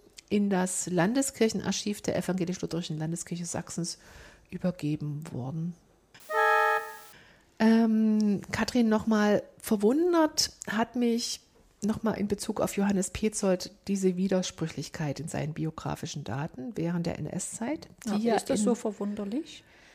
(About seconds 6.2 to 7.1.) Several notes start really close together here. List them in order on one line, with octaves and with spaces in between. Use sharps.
D#5 A4 G#5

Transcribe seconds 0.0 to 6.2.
in das Landeskirchenarchiv der Evangelisch-Lutherischen Landeskirche Sachsens übergeben worden.